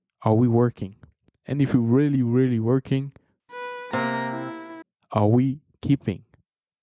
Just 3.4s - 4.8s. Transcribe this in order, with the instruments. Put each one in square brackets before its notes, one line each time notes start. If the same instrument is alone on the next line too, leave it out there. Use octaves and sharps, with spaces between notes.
[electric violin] B4
[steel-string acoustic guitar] C3 [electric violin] A#3 A#5
[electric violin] E4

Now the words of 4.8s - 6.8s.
are we keeping?